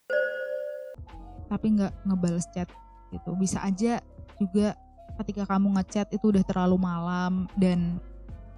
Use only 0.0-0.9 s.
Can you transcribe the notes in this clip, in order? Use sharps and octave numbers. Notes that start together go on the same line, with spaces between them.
C5 D5